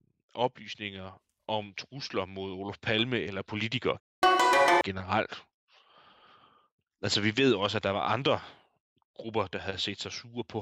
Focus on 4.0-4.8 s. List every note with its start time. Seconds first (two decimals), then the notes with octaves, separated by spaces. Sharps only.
4.23 F#4
4.39 B4
4.53 C#3
4.68 F3